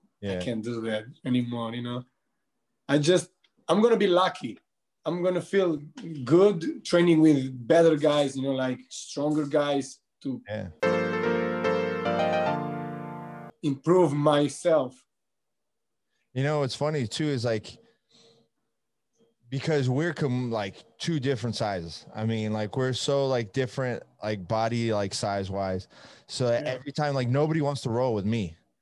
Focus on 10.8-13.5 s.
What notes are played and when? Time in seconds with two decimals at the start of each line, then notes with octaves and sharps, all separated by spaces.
10.83 G2 F3 A#3 A4 C5
10.93 A4
11.13 A4
11.23 G2 F3 A#3 A#4
11.64 G2 F3 A#3 A4 C5
12.05 G2 F3 A#3 D5 F5
12.19 D#5 G5
12.33 D#5 G5
12.46 D3 F3 A#3 F4 F5 A5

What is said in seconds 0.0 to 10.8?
yeah. I can't do that anymore. You know, I just I'm gonna be lucky. I'm gonna feel good training with better guys. You know, like stronger guys to Yeah.